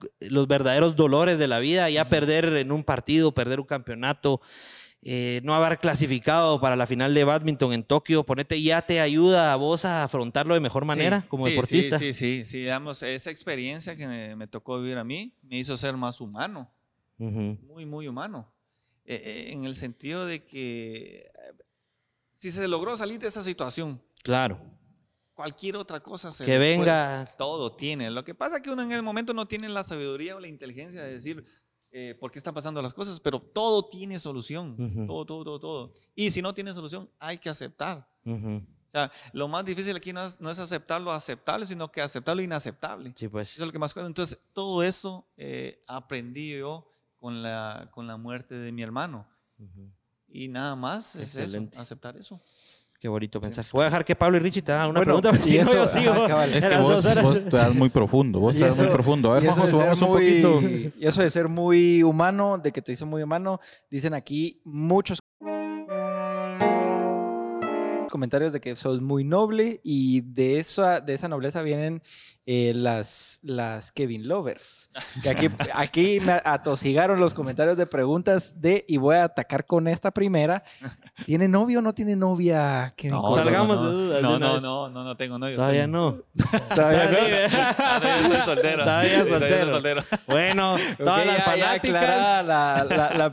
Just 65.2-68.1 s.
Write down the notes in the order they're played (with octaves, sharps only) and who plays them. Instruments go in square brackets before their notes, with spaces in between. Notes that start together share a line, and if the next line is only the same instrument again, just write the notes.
[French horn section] G#3 D#4
[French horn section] F#3 [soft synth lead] D5
[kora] G#3 A#3 [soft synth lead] F4
[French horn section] G#3 A3 D4 [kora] E5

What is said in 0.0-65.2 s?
los verdaderos dolores de la vida, ya perder en un partido, perder un campeonato, eh, no haber clasificado para la final de badminton en Tokio, ponete, ya te ayuda a vos a afrontarlo de mejor manera Sí, como sí, deportista. Sí, sí, sí, sí, digamos, esa experiencia que me, me tocó vivir a mí me hizo ser más humano. Muy, muy humano. Eh, eh, en el sentido de que si se logró salir de esa situación, Claro. cualquier otra cosa se Que le- venga. pues, todo tiene. Lo que pasa es que uno en el momento no tiene la sabiduría o la inteligencia de decir eh, por qué están pasando las cosas, pero todo tiene solución. Todo, todo, todo, todo. Y si no tiene solución, hay que aceptar. O sea, lo más difícil aquí no es, no es aceptar lo aceptable, sino que aceptar lo inaceptable. Sí, pues. Eso es lo que más cuesta. Entonces, todo eso eh, aprendí yo con la, con la muerte de mi hermano. Y nada más es eso, aceptar eso. Qué bonito mensaje. Voy a dejar que Pablo y Richie te hagan una Bueno, pregunta, si no yo eso, sigo. ajá, cabal. Es que vos, vos te das muy profundo, vos te das muy profundo. A ver, Juanjo, subamos un muy- poquito. Y eso de ser muy humano, de que te hizo muy humano, dicen aquí muchos